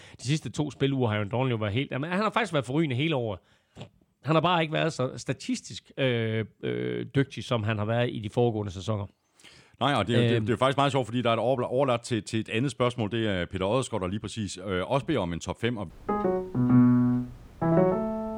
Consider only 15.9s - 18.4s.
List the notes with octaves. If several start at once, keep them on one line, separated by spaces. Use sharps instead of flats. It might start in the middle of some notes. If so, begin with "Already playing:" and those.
G#3 G#4
F#3 F#4
B2 B3
B2 B3
E3 E4
E4
F#3 F#4
A3 A4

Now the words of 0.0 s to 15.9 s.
De sidste to spiluger har Aaron Donald jo været helt... Jamen, han har faktisk været forrygende hele året. Han har bare ikke været så statistisk øh, øh, dygtig, som han har været i de foregående sæsoner. Nej, og det, er, øhm, det, det er faktisk meget sjovt, fordi der er et overladt til, til et andet spørgsmål. Det er Peter Odesgaard, der lige præcis øh, også beder om en top 5, og